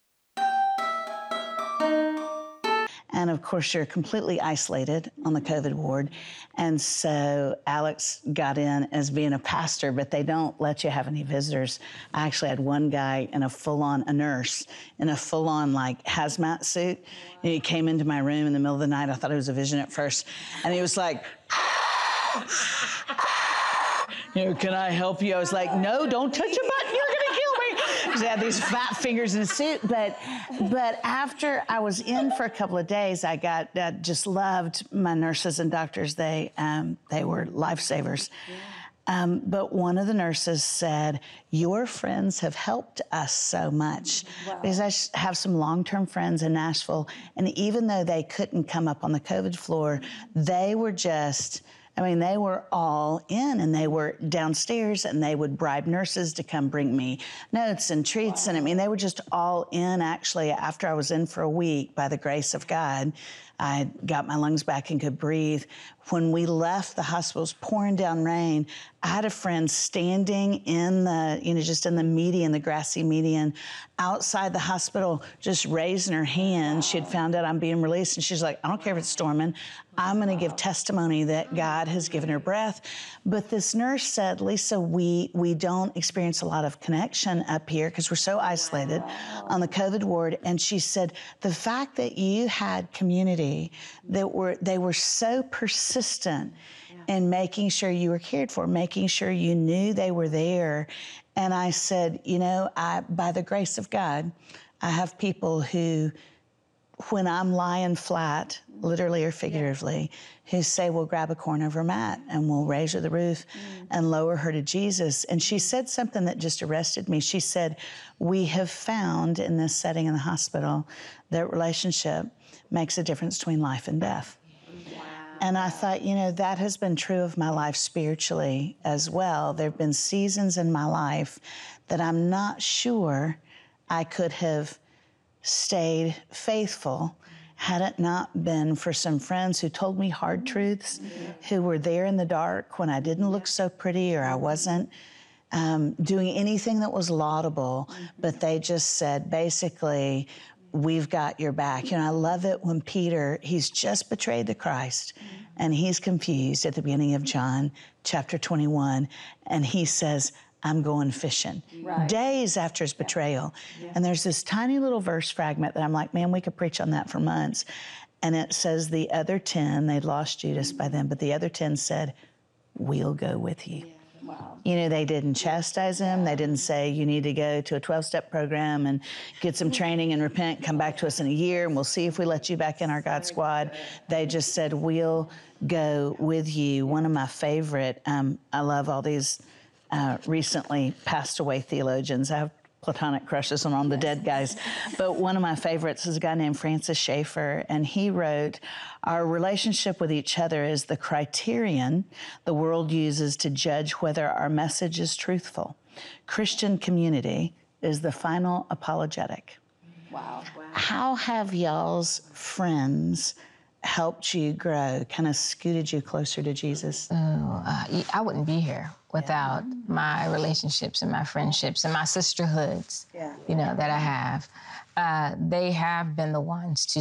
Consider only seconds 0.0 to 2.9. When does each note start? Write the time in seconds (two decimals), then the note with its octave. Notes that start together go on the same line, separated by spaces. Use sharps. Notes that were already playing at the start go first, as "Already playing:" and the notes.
0.37 G5
0.78 E5
1.07 G#5
1.31 E5
1.59 D6
1.80 D#4
2.17 D6
2.64 A4